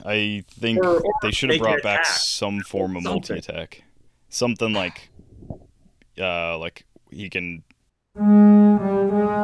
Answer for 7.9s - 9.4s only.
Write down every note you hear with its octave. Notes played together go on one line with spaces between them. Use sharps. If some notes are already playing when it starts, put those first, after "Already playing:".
G#3
G3
G#3